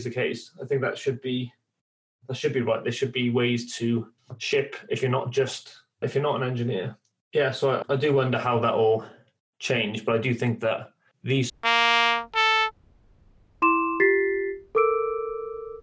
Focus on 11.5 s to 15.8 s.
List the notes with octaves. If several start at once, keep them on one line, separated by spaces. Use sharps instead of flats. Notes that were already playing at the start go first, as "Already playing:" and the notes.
A#3
A4
E4 C6 D6 E7
F4 G4 A6 B6 C7
A4 A#4 D6 E6 D7